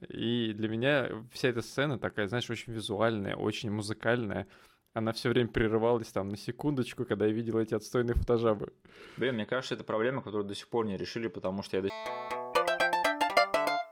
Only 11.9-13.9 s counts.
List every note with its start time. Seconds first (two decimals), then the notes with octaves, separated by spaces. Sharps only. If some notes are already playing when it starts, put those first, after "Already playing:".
Already playing: A3
12.06 B2
12.31 B2
12.55 F3 B4 D5
12.67 E5 G5
12.80 F3 E5 G5
12.93 A5
13.04 D4 E5 G5
13.21 F5 A5
13.30 G3
13.37 D5 F5
13.54 D3 E5
13.67 F5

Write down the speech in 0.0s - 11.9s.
И для меня вся эта сцена такая, знаешь, очень визуальная, очень музыкальная. Она все время прерывалась там на секундочку, когда я видел эти отстойные фотожабы. Блин, мне кажется, это проблема, которую до сих пор не решили, потому что я до